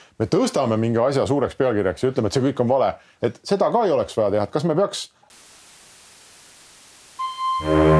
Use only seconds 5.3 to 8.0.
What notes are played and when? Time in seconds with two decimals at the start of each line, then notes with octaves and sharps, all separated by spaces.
7.19 C6
7.59 D#2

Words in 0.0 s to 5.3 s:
me tõstame mingi asja suureks pealkirjaks ja ütleme, et see kõik on vale, et seda ka ei oleks vaja teha, et kas me peaks,